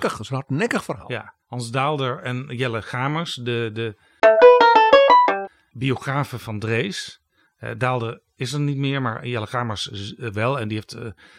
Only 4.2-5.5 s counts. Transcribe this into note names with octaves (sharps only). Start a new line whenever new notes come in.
A3
B4
A#4
A4
C#5
B5
G3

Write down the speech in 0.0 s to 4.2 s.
het is een hardnekkig verhaal. Ja, Hans Daalder en Jelle Gamers, de, de